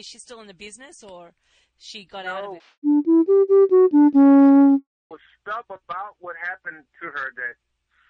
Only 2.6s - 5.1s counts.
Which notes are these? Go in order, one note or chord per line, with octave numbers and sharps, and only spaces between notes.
D4
E4
G4
G4
F#4
D4
C#4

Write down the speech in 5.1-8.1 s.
was stuff about what happened to her that